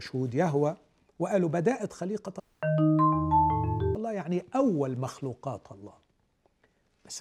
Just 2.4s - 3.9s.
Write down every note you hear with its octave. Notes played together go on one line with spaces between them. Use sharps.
D#3
D#4
C6
E2
A5
A2
F2
G4